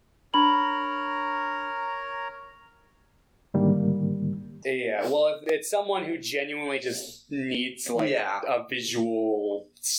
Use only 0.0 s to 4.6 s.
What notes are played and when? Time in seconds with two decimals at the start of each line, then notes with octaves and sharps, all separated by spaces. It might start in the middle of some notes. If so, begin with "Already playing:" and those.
0.34 D4 A#4 C#5 A#5 B5 F#7
3.54 G#2 D3 D#3 G3 A#3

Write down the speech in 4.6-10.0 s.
Yeah, well, if it's someone who genuinely just needs like Yeah. a visual